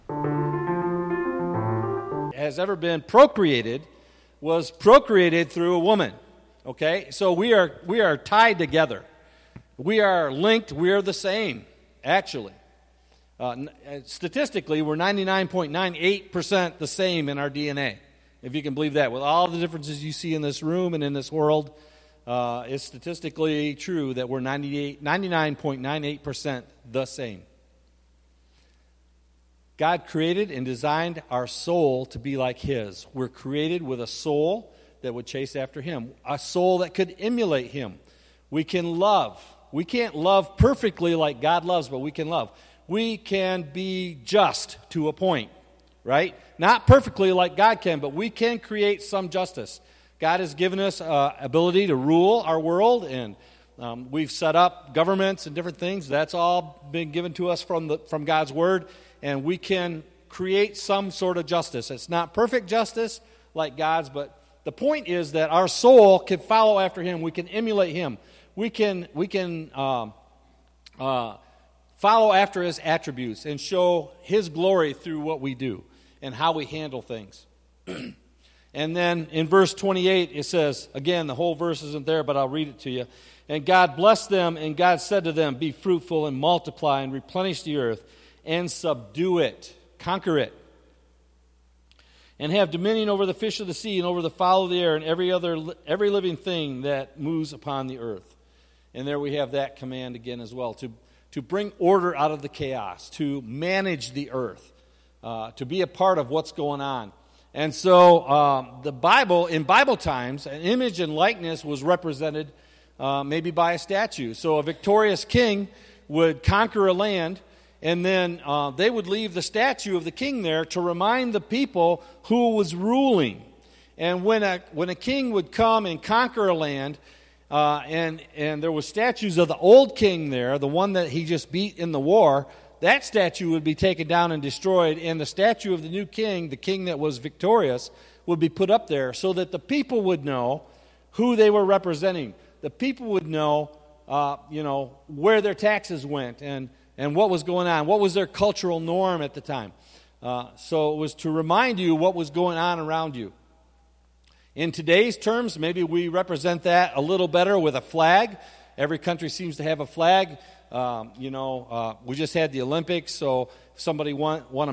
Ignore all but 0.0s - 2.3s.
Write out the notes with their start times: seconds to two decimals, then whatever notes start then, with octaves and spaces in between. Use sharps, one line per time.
0.09 D3
0.24 D3
0.38 F4
0.53 F4
0.67 F3
0.82 F3
0.96 F4
1.10 F4
1.25 C4
1.39 F3
1.54 A2
1.68 F4
1.82 G4
1.97 G4
2.12 D3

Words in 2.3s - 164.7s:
has ever been procreated was procreated through a woman. Okay, so we are we are tied together. We are linked. We are the same, actually. Uh, uh statistically, we're 99.98% the same in our DNA, if you can believe that. With all the differences you see in this room and in this world, uh, it's statistically true that we're 99.98% the same. God created and designed our soul to be like His. We're created with a soul that would chase after Him, a soul that could emulate Him. We can love. We can't love perfectly like God loves, but we can love. We can be just to a point, right? Not perfectly like God can, but we can create some justice. God has given us uh, ability to rule our world, and um, we've set up governments and different things. That's all been given to us from, the, from God's Word, and we can create some sort of justice. It's not perfect justice like God's, but the point is that our soul can follow after Him. We can emulate Him. We can, we can um, uh, follow after His attributes and show His glory through what we do and how we handle things. And then in verse 28, it says, again, the whole verse isn't there, but I'll read it to you. And God blessed them, and God said to them, Be fruitful and multiply and replenish the earth and subdue it, conquer it, and have dominion over the fish of the sea and over the fowl of the air and every other every living thing that moves upon the earth. And there we have that command again as well to, to bring order out of the chaos, to manage the earth, uh, to be a part of what's going on. And so um, the Bible, in Bible times, an image and likeness was represented uh, maybe by a statue. So a victorious king would conquer a land, and then uh, they would leave the statue of the king there to remind the people who was ruling. And when a, when a king would come and conquer a land, uh, and, and there were statues of the old king there, the one that he just beat in the war, that statue would be taken down and destroyed, and the statue of the new king, the king that was victorious, would be put up there so that the people would know who they were representing. The people would know, uh, you know, where their taxes went and, and what was going on, what was their cultural norm at the time. Uh, so it was to remind you what was going on around you. In today's terms, maybe we represent that a little better with a flag. Every country seems to have a flag. Um, you know, uh, we just had the Olympics, so if somebody won, won a